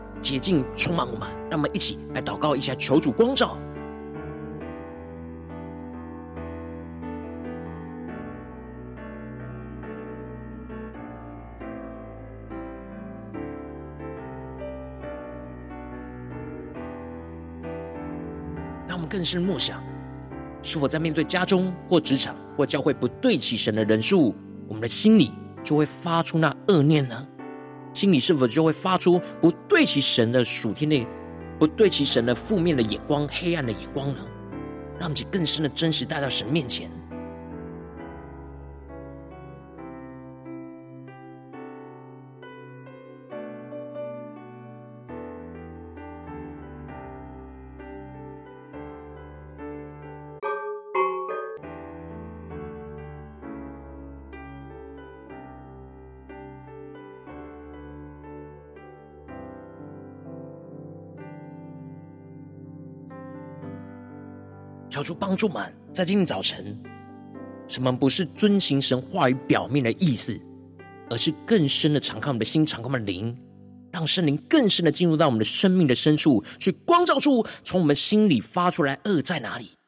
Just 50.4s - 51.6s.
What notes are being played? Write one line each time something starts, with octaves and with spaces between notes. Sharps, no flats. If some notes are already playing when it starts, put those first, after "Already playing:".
G#4 C#5 A5 D6
F#4 C5 G#5 A#5 C#6
A4 C#5 D5